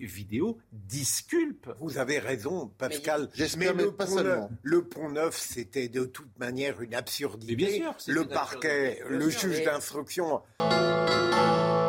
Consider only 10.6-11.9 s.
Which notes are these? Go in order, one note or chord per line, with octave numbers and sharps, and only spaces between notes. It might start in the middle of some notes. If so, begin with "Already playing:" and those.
Already playing: A2 E3
F4
E4
F4
A2 E3 A4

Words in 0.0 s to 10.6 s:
vidéos disculpent. Vous avez raison, Pascal. Mais, le, pas seulement. le Pont Neuf, c'était de toute manière une absurdité. Mais bien sûr, le parquet, le juge d'instruction